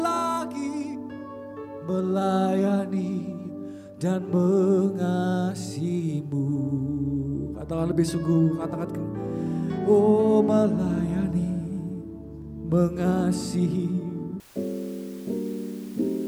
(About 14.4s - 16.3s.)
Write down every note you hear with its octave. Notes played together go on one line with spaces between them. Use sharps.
G3 C4 F4 A4 C#5
G3 A#3 D4 F#4 A#4
F#3 A3 C4 D#4 G4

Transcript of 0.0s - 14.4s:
lagi melayani dan mengasihimu. Katakan lebih sungguh, katakan Oh melayani, mengasihi,